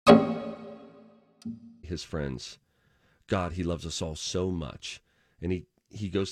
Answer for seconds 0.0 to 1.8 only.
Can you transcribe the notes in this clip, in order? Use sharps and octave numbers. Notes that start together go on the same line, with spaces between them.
A1 C4 C#5 C#6 D#6